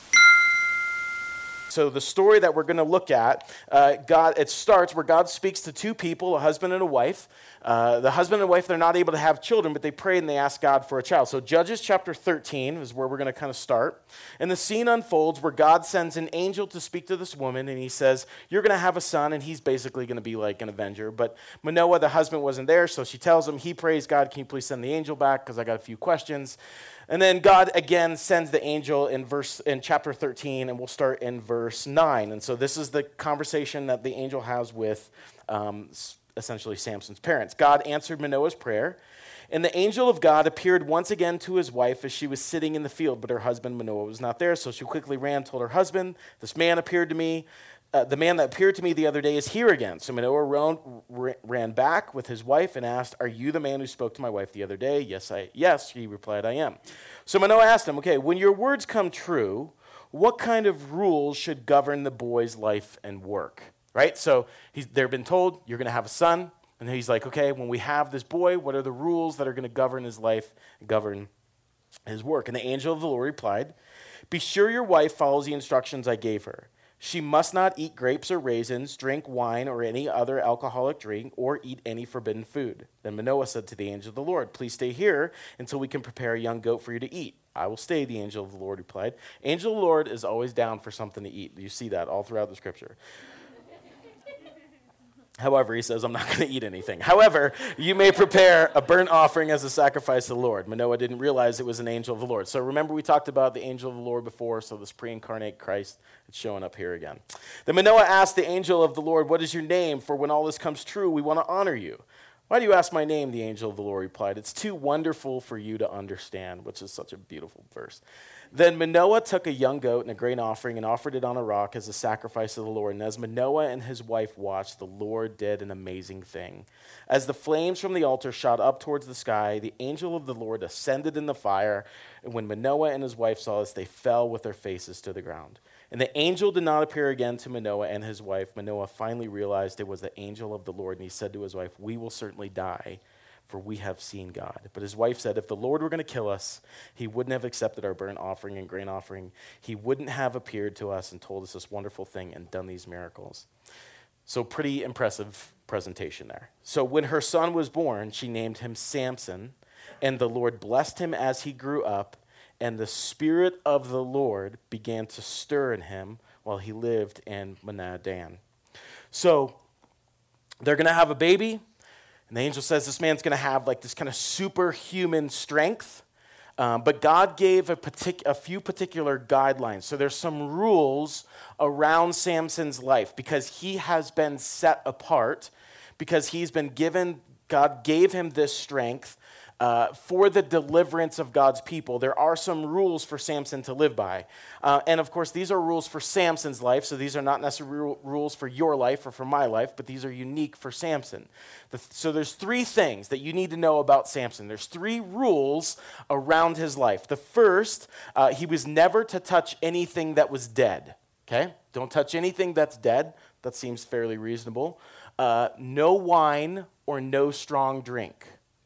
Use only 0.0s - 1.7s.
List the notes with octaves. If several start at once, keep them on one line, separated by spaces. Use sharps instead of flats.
F6 C7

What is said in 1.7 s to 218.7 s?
So the story that we're going to look at, uh, God, it starts where God speaks to two people, a husband and a wife. Uh, the husband and wife, they're not able to have children, but they pray and they ask God for a child. So Judges chapter 13 is where we're going to kind of start. And the scene unfolds where God sends an angel to speak to this woman, and he says, You're going to have a son, and he's basically going to be like an Avenger. But Manoah, the husband, wasn't there, so she tells him, He prays, God, can you please send the angel back? Because I got a few questions. And then God again sends the angel in verse in chapter 13, and we'll start in verse 9. And so this is the conversation that the angel has with um, essentially Samson's parents. God answered Manoah's prayer, and the angel of God appeared once again to his wife as she was sitting in the field, but her husband Manoah was not there. So she quickly ran, told her husband, This man appeared to me. Uh, the man that appeared to me the other day is here again. So Manoah ran, ran back with his wife and asked, Are you the man who spoke to my wife the other day? Yes, I, yes, he replied, I am. So Manoah asked him, Okay, when your words come true, what kind of rules should govern the boy's life and work? Right? So they've been told, You're going to have a son. And he's like, Okay, when we have this boy, what are the rules that are going to govern his life govern his work? And the angel of the Lord replied, Be sure your wife follows the instructions I gave her. She must not eat grapes or raisins, drink wine or any other alcoholic drink, or eat any forbidden food. Then Manoah said to the angel of the Lord, Please stay here until we can prepare a young goat for you to eat. I will stay, the angel of the Lord replied. Angel of the Lord is always down for something to eat. You see that all throughout the scripture. However, he says, I'm not going to eat anything. However, you may prepare a burnt offering as a sacrifice to the Lord. Manoah didn't realize it was an angel of the Lord. So remember, we talked about the angel of the Lord before, so this pre incarnate Christ, it's showing up here again. Then Manoah asked the angel of the Lord, What is your name? For when all this comes true, we want to honor you. Why do you ask my name? The angel of the Lord replied. It's too wonderful for you to understand, which is such a beautiful verse. Then Manoah took a young goat and a grain offering and offered it on a rock as a sacrifice to the Lord. And as Manoah and his wife watched, the Lord did an amazing thing. As the flames from the altar shot up towards the sky, the angel of the Lord ascended in the fire. And when Manoah and his wife saw this, they fell with their faces to the ground. And the angel did not appear again to Manoah and his wife. Manoah finally realized it was the angel of the Lord, and he said to his wife, We will certainly die, for we have seen God. But his wife said, If the Lord were going to kill us, he wouldn't have accepted our burnt offering and grain offering. He wouldn't have appeared to us and told us this wonderful thing and done these miracles. So, pretty impressive presentation there. So, when her son was born, she named him Samson, and the Lord blessed him as he grew up and the Spirit of the Lord began to stir in him while he lived in Mahaneh-dan. So they're going to have a baby, and the angel says this man's going to have like this kind of superhuman strength. Um, but God gave a, partic- a few particular guidelines. So there's some rules around Samson's life because he has been set apart, because he's been given, God gave him this strength uh, for the deliverance of God's people. There are some rules for Samson to live by. Uh, and of course, these are rules for Samson's life, so these are not necessarily rules for your life or for my life, but these are unique for Samson. The, so there's three things that you need to know about Samson. There's three rules around his life. The first, uh, he was never to touch anything that was dead. Okay? Don't touch anything that's dead. That seems fairly reasonable. Uh, no wine or no strong drink.